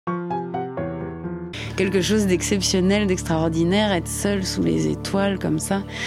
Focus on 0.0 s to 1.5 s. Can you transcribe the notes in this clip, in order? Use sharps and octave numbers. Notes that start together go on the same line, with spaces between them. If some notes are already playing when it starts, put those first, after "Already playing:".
F3 C#6
C3 G#5
C3 F#5
E2 C#5
E2
F3